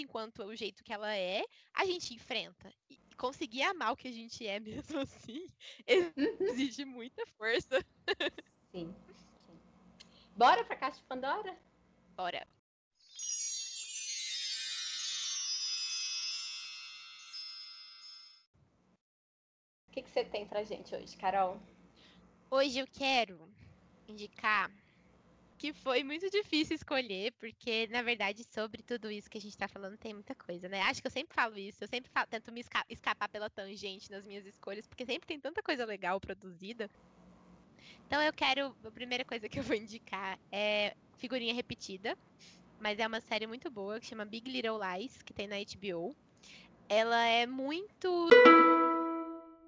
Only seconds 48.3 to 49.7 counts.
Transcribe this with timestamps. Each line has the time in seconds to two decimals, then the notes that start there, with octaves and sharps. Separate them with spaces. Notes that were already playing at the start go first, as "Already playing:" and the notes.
48.31 B4
48.45 E4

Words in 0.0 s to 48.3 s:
enquanto o jeito que ela é, a gente enfrenta. E conseguir amar o que a gente é mesmo assim exige muita força. Sim. sim. Bora pra Caixa de Pandora? Bora. Que, que você tem pra gente hoje, Carol? Hoje eu quero indicar que foi muito difícil escolher, porque, na verdade, sobre tudo isso que a gente tá falando, tem muita coisa, né? Acho que eu sempre falo isso, eu sempre falo- tento me esca- escapar pela tangente nas minhas escolhas, porque sempre tem tanta coisa legal produzida. Então eu quero, a primeira coisa que eu vou indicar é figurinha repetida, mas é uma série muito boa que chama Big Little Lies, que tem na HBO. Ela é muito